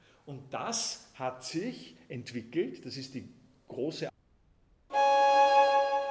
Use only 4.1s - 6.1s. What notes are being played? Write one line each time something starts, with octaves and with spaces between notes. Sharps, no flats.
C#5 G#5